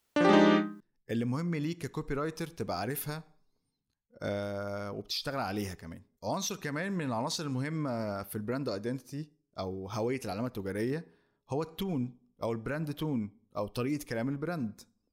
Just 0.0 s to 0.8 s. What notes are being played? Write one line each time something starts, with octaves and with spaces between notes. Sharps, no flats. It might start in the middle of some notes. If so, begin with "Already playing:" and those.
F3 G#3 D4 D#4 G4